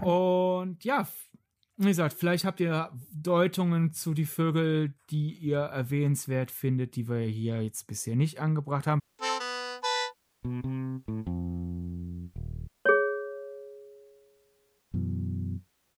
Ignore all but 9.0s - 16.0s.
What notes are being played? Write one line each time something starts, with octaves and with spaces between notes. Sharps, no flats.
C4 A4
B3
B4 A5
B2
C3
A2
F2
D#1
G#4 C#5
F#2 B2 E3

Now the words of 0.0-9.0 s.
Und ja, wie gesagt, vielleicht habt ihr Deutungen zu die Vögel, die ihr erwähnenswert findet, die wir hier jetzt bisher nicht angebracht haben.